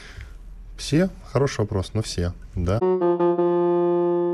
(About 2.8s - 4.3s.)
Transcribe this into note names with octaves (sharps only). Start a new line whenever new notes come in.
F#3
F3
F3
F3